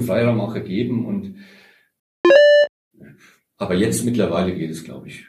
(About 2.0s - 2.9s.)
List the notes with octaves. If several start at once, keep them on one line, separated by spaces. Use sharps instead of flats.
F4
C#5
D5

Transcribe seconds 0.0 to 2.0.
Freiraum auch gegeben und